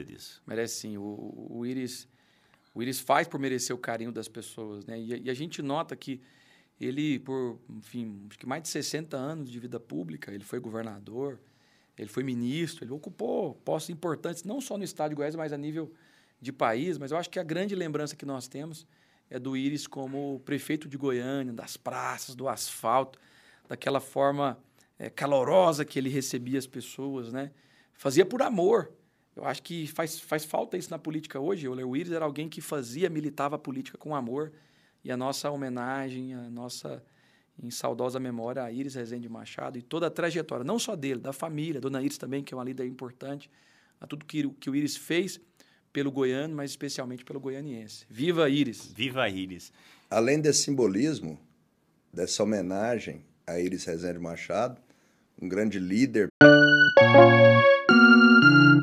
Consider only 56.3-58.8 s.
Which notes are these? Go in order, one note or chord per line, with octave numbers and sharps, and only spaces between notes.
D3 D5 F#6
A#2 C#5 F#5 A5
C#4 F4
A#3 B3 F#4 F6
C#3 E3 D4 F6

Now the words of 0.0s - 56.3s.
disso. Merece sim. O, o, Iris, o Iris faz por merecer o carinho das pessoas, né? E, e a gente nota que ele, por, enfim, acho que mais de 60 anos de vida pública, ele foi governador, ele foi ministro, ele ocupou postos importantes, não só no estado de Goiás, mas a nível de país. Mas eu acho que a grande lembrança que nós temos é do Íris como prefeito de Goiânia, das praças, do asfalto, daquela forma é, calorosa que ele recebia as pessoas, né? Fazia por amor. Eu acho que faz, faz falta isso na política hoje. O Íris era alguém que fazia, militava a política com amor e a nossa homenagem, a nossa em saudosa memória a Iris Rezende Machado e toda a trajetória, não só dele, da família, Dona Iris também, que é uma líder importante, a tudo que, que o Iris fez pelo goiano, mas especialmente pelo goianiense. Viva Iris! Viva Iris! Além desse simbolismo, dessa homenagem a Iris Rezende Machado, um grande líder